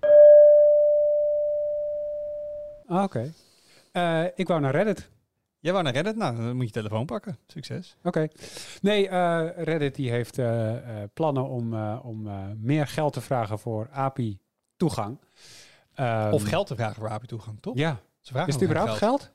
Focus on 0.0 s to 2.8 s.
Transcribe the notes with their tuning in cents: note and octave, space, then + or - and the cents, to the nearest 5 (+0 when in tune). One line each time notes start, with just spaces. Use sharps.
D5 +15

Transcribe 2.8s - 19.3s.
Ah, Oké. Eh, ik wou naar Reddit. Jij wou naar Reddit? Nou, dan moet je telefoon pakken. Succes. Oké. Nee, eh, Reddit die heeft eh, plannen om, om meer geld te vragen voor API-toegang. Ehm, of geld te vragen voor API-toegang, toch? Ja. Ze vragen Is het überhaupt geld?